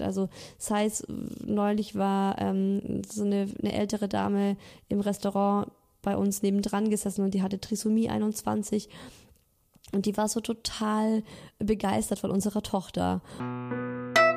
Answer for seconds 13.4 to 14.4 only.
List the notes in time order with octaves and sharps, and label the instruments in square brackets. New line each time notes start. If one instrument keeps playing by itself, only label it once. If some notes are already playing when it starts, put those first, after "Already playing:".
Already playing: [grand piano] B2
B3
[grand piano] F4 [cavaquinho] E5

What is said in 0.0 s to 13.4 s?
Also sei es neulich war ähm, so eine, eine ältere Dame im Restaurant bei uns nebendran gesessen und die hatte Trisomie 21 und die war so total begeistert von unserer Tochter.